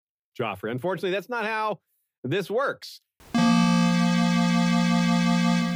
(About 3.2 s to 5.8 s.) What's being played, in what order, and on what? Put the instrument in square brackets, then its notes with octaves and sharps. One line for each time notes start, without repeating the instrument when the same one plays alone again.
[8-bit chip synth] F3 A#3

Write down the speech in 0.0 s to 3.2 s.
Joffrey. Unfortunately, that's not how this works.